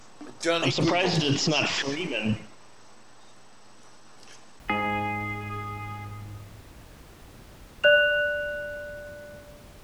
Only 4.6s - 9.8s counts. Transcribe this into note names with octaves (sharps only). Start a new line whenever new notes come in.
G#2 G#4
D5 F#6 F7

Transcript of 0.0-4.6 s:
Johnny I'm surprised it's not Freeman.